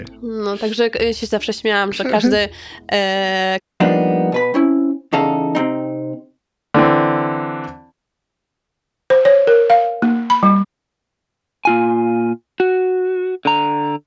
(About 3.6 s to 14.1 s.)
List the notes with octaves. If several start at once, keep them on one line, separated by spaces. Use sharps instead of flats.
F3 G3 A#3 B3 D4 D#4
B2 B4 B5
C4 C#4 E4
E2 C#3 D#4 A4 F5
C3 C4 D#4
D3 E3 C4
C5
C#5
A#4
F5
A#3
B5
G3
A#2 F4 G#5
F#4
D3 A#5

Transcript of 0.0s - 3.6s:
No także się zawsze śmiałam, że każdy, e,